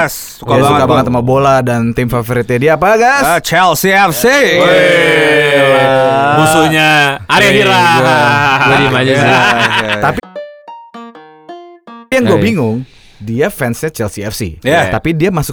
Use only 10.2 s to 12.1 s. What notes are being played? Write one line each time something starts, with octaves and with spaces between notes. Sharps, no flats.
F#3
D5
A#5
A#3
D#3
F4
A#3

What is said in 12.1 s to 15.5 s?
yang gue Iya. bingung, dia fansnya Chelsea FC. Iya. Tapi dia masuk